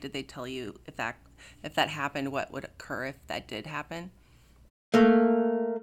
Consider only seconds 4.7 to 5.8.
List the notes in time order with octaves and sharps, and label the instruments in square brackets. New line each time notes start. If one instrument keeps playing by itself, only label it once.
[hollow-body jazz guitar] A3 A#3